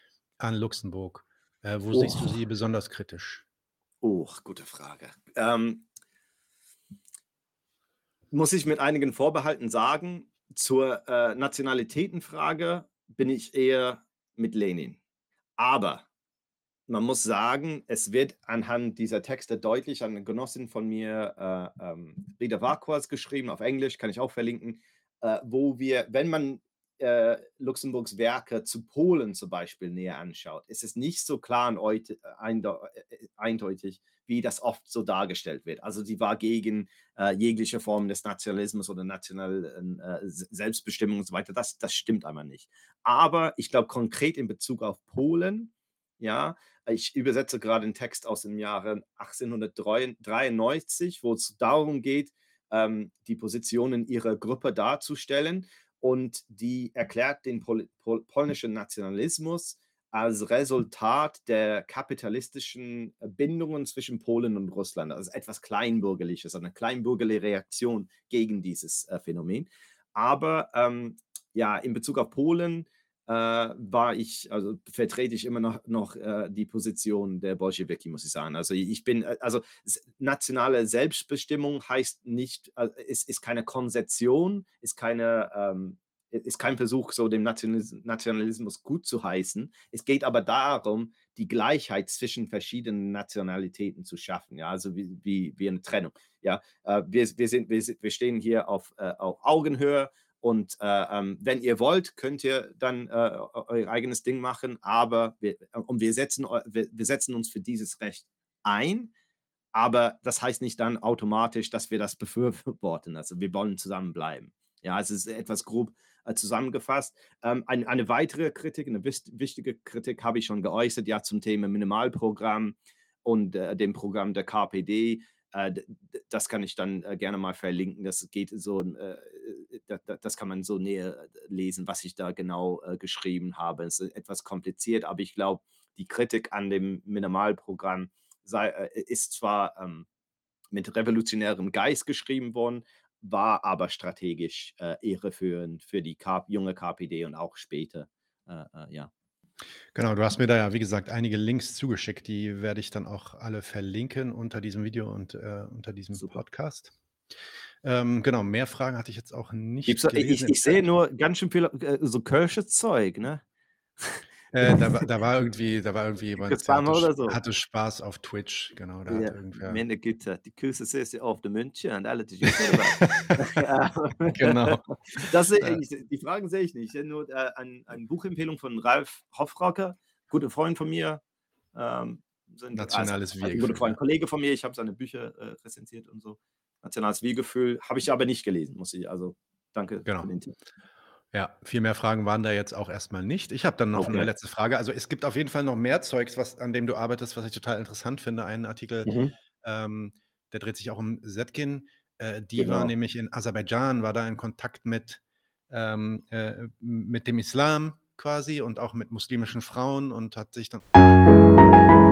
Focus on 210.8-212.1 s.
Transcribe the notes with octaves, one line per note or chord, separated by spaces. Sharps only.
F#2 G#5
E3 G#3
F#2 A#5
G#5
E3 G#3 B5